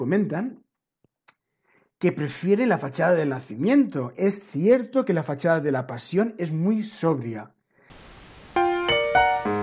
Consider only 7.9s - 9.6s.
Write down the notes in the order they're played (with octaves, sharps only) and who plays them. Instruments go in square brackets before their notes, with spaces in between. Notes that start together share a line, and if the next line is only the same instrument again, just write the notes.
[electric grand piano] F4 G5
[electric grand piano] A#4 D5 [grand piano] C#7 F#7
[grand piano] F#5 A#5
G#2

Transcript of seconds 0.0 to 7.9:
comentan que prefiere la fachada del nacimiento. Es cierto que la fachada de la pasión es muy sobria,